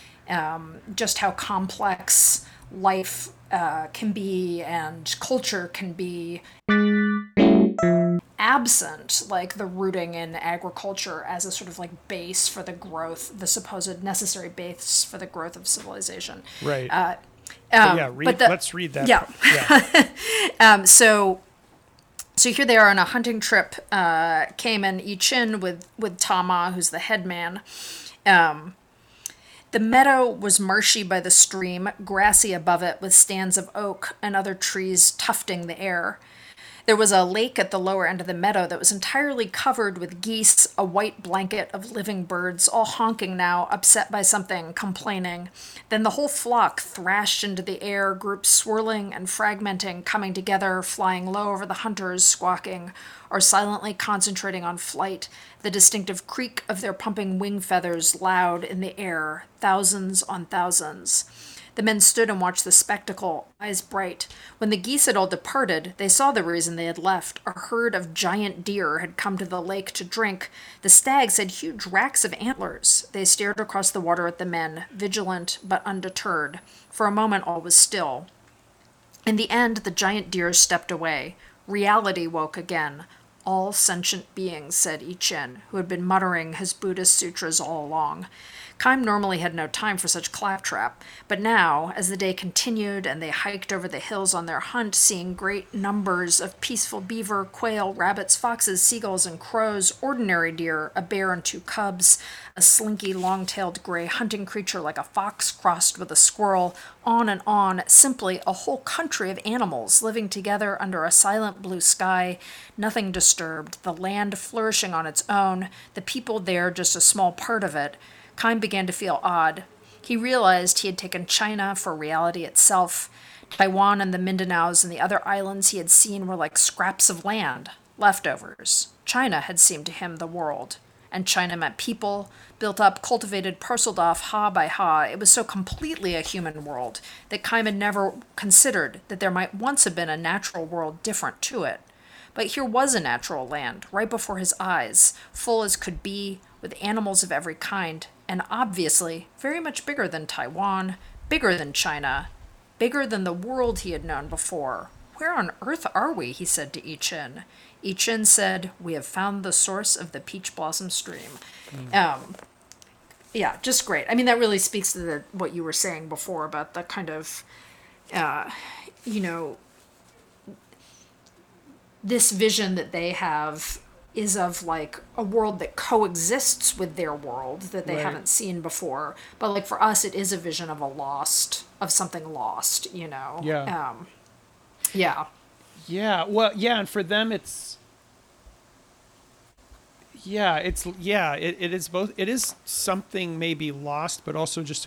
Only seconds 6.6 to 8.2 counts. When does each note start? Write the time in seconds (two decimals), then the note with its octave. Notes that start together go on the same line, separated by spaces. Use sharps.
6.69 G#3 D6 F#6 A6 B6
7.37 G3 A3 C#4 E4 F#4
7.79 F3 E5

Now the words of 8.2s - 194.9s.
absent like the rooting in agriculture as a sort of like base for the growth the supposed necessary base for the growth of civilization Right. uh, But um, yeah, read, but the- let's read that. yeah. yeah. um, so so here they are on a hunting trip uh Kheim I Chin with with Tama who's the head man um the meadow was marshy by the stream, grassy above it, with stands of oak and other trees tufting the air. There was a lake at the lower end of the meadow that was entirely covered with geese, a white blanket of living birds, all honking now, upset by something, complaining. Then the whole flock thrashed into the air, groups swirling and fragmenting, coming together, flying low over the hunters, squawking, or silently concentrating on flight, the distinctive creak of their pumping wing feathers loud in the air, thousands on thousands. The men stood and watched the spectacle, eyes bright. When the geese had all departed, they saw the reason they had left. A herd of giant deer had come to the lake to drink. The stags had huge racks of antlers. They stared across the water at the men, vigilant but undeterred. For a moment, all was still. In the end, the giant deer stepped away. Reality woke again. All sentient beings, said I Ching, who had been muttering his Buddhist sutras all along. Kheim normally had no time for such claptrap, but now, as the day continued and they hiked over the hills on their hunt, seeing great numbers of peaceful beaver, quail, rabbits, foxes, seagulls, and crows, ordinary deer, a bear and two cubs, a slinky, long tailed gray hunting creature like a fox crossed with a squirrel, on and on, simply a whole country of animals living together under a silent blue sky, nothing disturbed, the land flourishing on its own, the people there just a small part of it. Kheim began to feel odd. He realized he had taken China for reality itself. Taiwan and the Mindanaos and the other islands he had seen were like scraps of land, leftovers. China had seemed to him the world. And China meant people, built up, cultivated, parceled off, ha by ha. It was so completely a human world that Kheim had never considered that there might once have been a natural world different to it. But here was a natural land, right before his eyes, full as could be, with animals of every kind, and obviously very much bigger than Taiwan, bigger than China, bigger than the world he had known before. Where on earth are we? he said to Ichin. Ichin said, We have found the source of the peach blossom stream. Um, yeah, just great. I mean, that really speaks to the, what you were saying before about the kind of, uh, you know, this vision that they have is of like a world that coexists with their world that they Right. haven't seen before. But like for us, it is a vision of a lost, of something lost, you know? Yeah. Um, yeah. Yeah, well, yeah, and for them it's yeah, it's yeah, it, it is both it is something maybe lost but also just